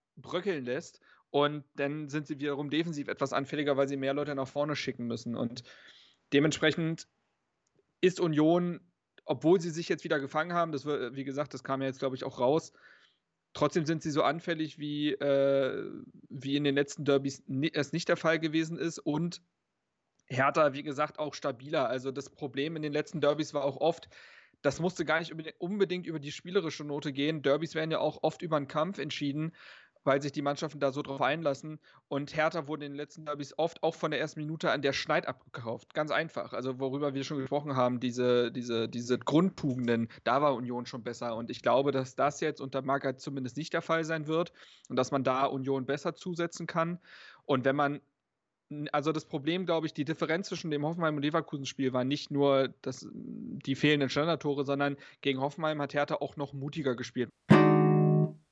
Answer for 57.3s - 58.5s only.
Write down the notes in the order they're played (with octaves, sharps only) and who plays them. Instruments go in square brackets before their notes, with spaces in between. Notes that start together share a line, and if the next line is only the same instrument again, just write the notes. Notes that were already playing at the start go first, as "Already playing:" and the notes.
[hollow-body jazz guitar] D#3 G#3 D4 D#4 F#4 D5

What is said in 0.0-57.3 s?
bröckeln lässt. Und dann sind sie wiederum defensiv etwas anfälliger, weil sie mehr Leute nach vorne schicken müssen. Und dementsprechend ist Union obwohl sie sich jetzt wieder gefangen haben, das wird, wie gesagt, das kam ja jetzt, glaube ich, auch raus. Trotzdem sind sie so anfällig, wie, äh, wie in den letzten Derbys es nicht der Fall gewesen ist. Und Hertha, wie gesagt, auch stabiler. Also das Problem in den letzten Derbys war auch oft, das musste gar nicht unbedingt über die spielerische Note gehen. Derbys werden ja auch oft über einen Kampf entschieden weil sich die Mannschaften da so drauf einlassen. Und Hertha wurde in den letzten Derbys oft auch von der ersten Minute an der Schneid abgekauft. Ganz einfach. Also worüber wir schon gesprochen haben, diese, diese, diese Grundtugenden, da war Union schon besser. Und ich glaube, dass das jetzt unter Magath zumindest nicht der Fall sein wird und dass man da Union besser zusetzen kann. Und wenn man also das Problem, glaube ich, die Differenz zwischen dem Hoffenheim und Leverkusen-Spiel war nicht nur das, die fehlenden Standardtore, sondern gegen Hoffenheim hat Hertha auch noch mutiger gespielt.